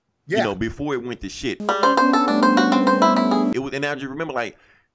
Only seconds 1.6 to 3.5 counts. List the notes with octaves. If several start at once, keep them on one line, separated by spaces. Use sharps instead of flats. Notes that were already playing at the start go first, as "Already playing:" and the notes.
Already playing: G#3
G3
C#4 C5
D4
B3 C#4 C5
A4
G3 A3 D4
C5
F#4
C4
C5
E4
E4
G#4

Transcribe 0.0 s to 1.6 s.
Yeah, You know, before it went to shit.